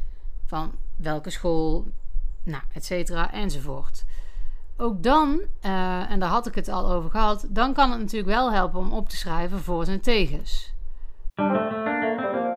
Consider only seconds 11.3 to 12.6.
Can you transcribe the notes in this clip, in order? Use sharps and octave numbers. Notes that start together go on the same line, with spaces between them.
G3 D4
C4
A3
A3
A#3 D4
A3 A#3
G3 C4
F3 A#3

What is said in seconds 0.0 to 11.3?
Van welke school, nou, et cetera, enzovoort ook dan, uh, en daar had ik het al over gehad, dan kan het natuurlijk wel helpen om op te schrijven voor en tegens.